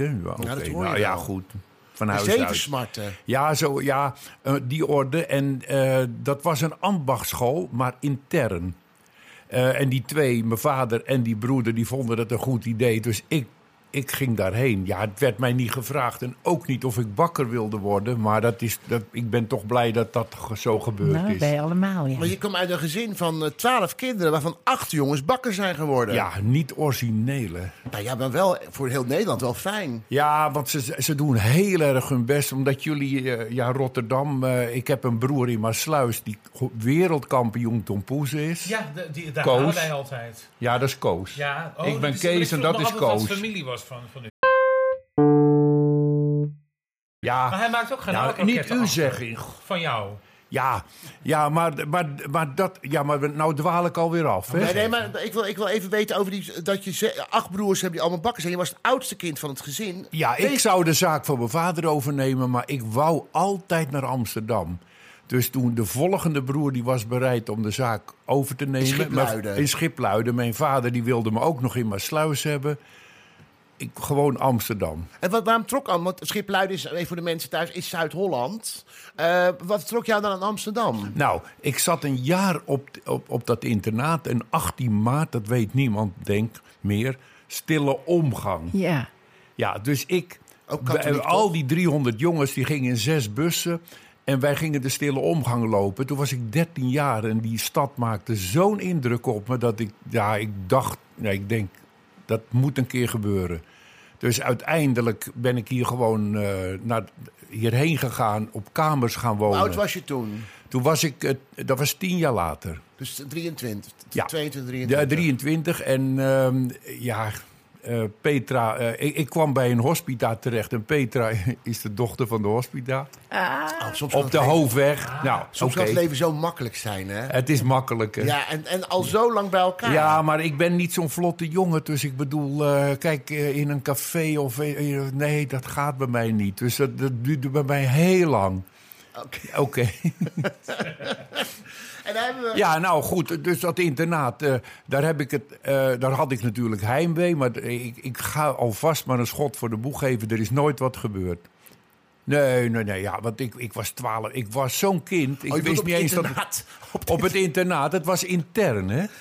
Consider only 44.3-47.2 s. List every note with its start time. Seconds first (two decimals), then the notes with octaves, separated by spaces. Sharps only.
44.43 C5
45.18 D3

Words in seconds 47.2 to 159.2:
Ja. Maar hij maakt ook geen Nou, niet u zeggen. Van jou. Ja, ja maar, maar, maar, dat, ja, maar nou dwaal ik alweer af. Hè? Nee, nee, maar ik wil, ik wil even weten over die, dat je ze- acht broers hebt die allemaal bakken zijn. Je was het oudste kind van het gezin. Ja, ik zou de zaak van mijn vader overnemen, maar ik wou altijd naar Amsterdam. Dus toen de volgende broer die was bereid om de zaak over te nemen. Schipluiden. maar- In Schipluiden. Mijn vader die wilde me ook nog in Maasluis hebben. Ik, gewoon Amsterdam. En wat, waarom trok aan? Want Schipluiden is, even voor de mensen thuis, is Zuid-Holland. Eh, wat trok jou dan aan Amsterdam? Nou, ik zat een jaar op, op, op dat internaat. En 18 maart, dat weet niemand, denk meer. Stille omgang. Ja. Ja, dus ik. Ook katholiek, al toch? die 300 jongens die gingen in zes bussen. En wij gingen de stille omgang lopen. Toen was ik 13 jaar en die stad maakte zo'n indruk op me dat ik, ja, ik dacht, ja, ik denk, dat moet een keer gebeuren. Dus uiteindelijk ben ik hier gewoon eh, naar, hierheen gegaan, op kamers gaan Hoe wonen. oud was je toen? Toen was ik, eh, dat was tien jaar later. Dus 23, Ja. 22, 23. Ja, 23. En ehm, ja, eh, Petra, eh, ik, ik kwam bij een hospita terecht en Petra is de dochter van de hospita. Ah. Oh, soms Op de leven- hoofdweg. Nou, Soms oké. kan het leven zo makkelijk zijn, hè? Het is makkelijker. Ja, en, en al zo lang bij elkaar. Ja, maar ik ben niet zo'n vlotte jongen. Dus ik bedoel, eh, kijk, in een café of... nee, dat gaat bij mij niet. Dus dat, dat duurde bij mij heel lang. Oké. Oké. En hebben we... Ja, nou goed, dus dat internaat, eh, daar, heb ik het, eh, daar had ik natuurlijk heimwee. Maar ik, ik ga alvast maar een schot voor de boeg geven. Er is nooit wat gebeurd. Nee, nee, nee, ja, want ik, ik was twaalf. Ik was zo'n kind. Ik Oh, je wist niet eens dat... internaat. Op, Op het internaat, het was intern, hè?